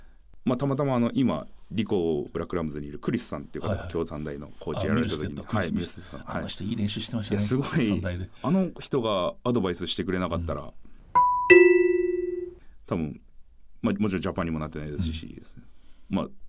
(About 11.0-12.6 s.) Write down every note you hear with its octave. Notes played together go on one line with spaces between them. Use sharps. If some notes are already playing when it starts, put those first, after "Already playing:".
B5
F4 F#4 B6 E7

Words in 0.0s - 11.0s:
まあ、たまたまあの今リコブラックラムズにいるクリスさんっていう方が京産大のコーチやられた時に、はい、ミス。あの人い。い練習してましたね。すごい。あの人がアドバイスしてくれなかったら、うん、